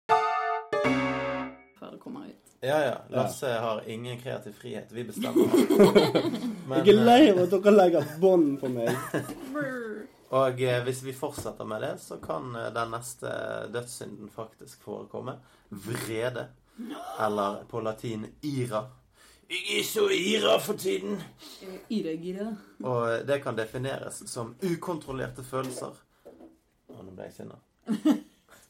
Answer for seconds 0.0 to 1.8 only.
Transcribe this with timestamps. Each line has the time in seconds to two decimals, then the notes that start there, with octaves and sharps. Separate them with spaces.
0.09 A4 F5 F#5 A5 D6 D#6
0.73 G#4 D5
0.84 C2 C3 C#4 C#5 C#7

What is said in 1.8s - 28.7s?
før det kommer ut. Ja, ja. Lasse har ingen kreativ frihet. Vi bestemmer. Men, Jeg er lei av at dere legger bånd på meg. Og eh, hvis vi fortsetter med det, så kan den neste dødssynden faktisk forekomme. Vrede. Eller på latin ira. Jeg er så ira for tiden. Ira-gira. Og eh, det kan defineres som ukontrollerte følelser. Å, nå ble jeg sinna.